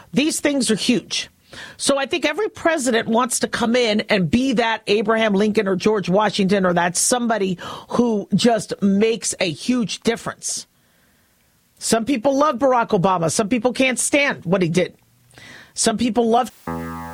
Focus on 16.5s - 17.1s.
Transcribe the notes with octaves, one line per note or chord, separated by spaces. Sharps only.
E2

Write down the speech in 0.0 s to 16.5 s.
These things are huge. So I think every president wants to come in and be that Abraham Lincoln or George Washington or that somebody who just makes a huge difference. Some people love Barack Obama. Some people can't stand what he did. Some people love